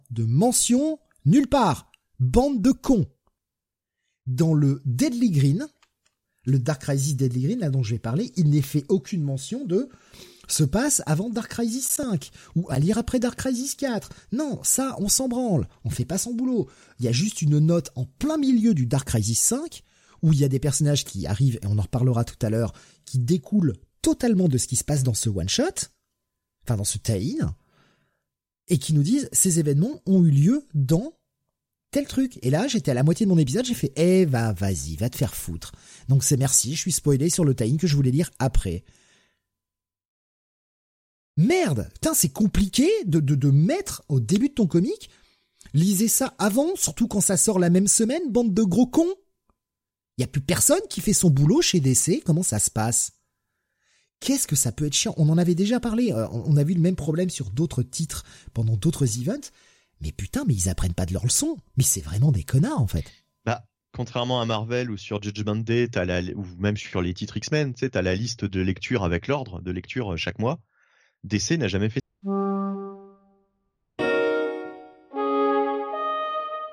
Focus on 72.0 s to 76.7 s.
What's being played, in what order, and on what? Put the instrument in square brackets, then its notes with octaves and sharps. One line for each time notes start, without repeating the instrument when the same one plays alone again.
[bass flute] G3
[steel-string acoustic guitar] C#4 D#4 [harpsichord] F#4 [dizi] A#4
[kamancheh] C#4 G#4
D#5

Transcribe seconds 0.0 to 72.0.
de mention nulle part. Bande de cons. Dans le Deadly Green, le Dark Crisis Deadly Green, là dont je vais parler, il n'est fait aucune mention de se passe avant Dark Crisis 5 ou à lire après Dark Crisis 4. Non, ça, on s'en branle. On fait pas son boulot. Il y a juste une note en plein milieu du Dark Crisis 5 où il y a des personnages qui arrivent, et on en reparlera tout à l'heure, qui découlent totalement de ce qui se passe dans ce one-shot, enfin dans ce tie-in, et qui nous disent ces événements ont eu lieu dans tel truc. Et là, j'étais à la moitié de mon épisode, j'ai fait, eh, va, vas-y, va te faire foutre. Donc c'est merci, je suis spoilé sur le tie que je voulais lire après. Merde, putain, c'est compliqué de, de, de mettre au début de ton comique. Lisez ça avant, surtout quand ça sort la même semaine, bande de gros cons. Y a plus personne qui fait son boulot chez DC, comment ça se passe? Qu'est-ce que ça peut être chiant? On en avait déjà parlé, euh, on a vu le même problème sur d'autres titres pendant d'autres events. Mais putain, mais ils apprennent pas de leur leçon. Mais c'est vraiment des connards en fait. Bah, contrairement à Marvel ou sur Judgment Day, t'as la, ou même sur les titres X-Men, tu sais, t'as la liste de lecture avec l'ordre de lecture euh, chaque mois. DC n'a jamais fait